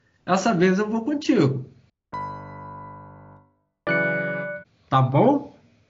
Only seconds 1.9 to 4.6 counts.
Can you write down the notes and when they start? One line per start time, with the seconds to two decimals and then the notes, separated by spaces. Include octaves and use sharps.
2.12 G1 B5
3.87 C#3 E3 F#3 D5 F#6 C#7